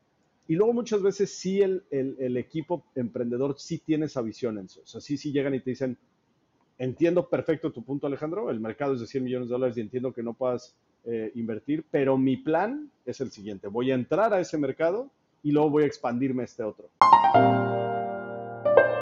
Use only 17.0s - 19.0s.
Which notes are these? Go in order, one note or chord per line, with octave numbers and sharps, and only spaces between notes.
C6
A#5
G5
A#2 G3 C4 F5
D5
C5